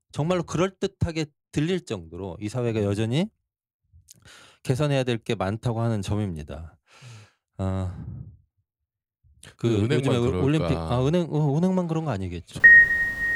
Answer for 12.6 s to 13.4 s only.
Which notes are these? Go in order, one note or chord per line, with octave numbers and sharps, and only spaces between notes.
A#6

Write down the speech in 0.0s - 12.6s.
정말로 그럴 듯하게 들릴 정도로 이 사회가 여전히 개선해야 될 게 많다고 하는 점입니다. 아, 그 은행만 요즘에 그럴까? 올림픽 아 은행 어, 은행만 그런 거 아니겠죠.